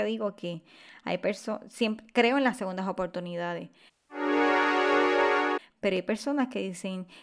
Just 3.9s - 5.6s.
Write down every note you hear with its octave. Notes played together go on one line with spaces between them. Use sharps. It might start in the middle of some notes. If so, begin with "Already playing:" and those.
D4 F#4 G#4 A#4 C#5